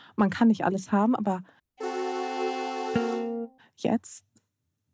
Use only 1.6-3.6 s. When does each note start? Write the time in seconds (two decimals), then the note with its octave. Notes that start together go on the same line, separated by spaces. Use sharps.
1.80 C4 F#4 A4
2.96 A#3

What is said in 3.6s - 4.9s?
jetzt,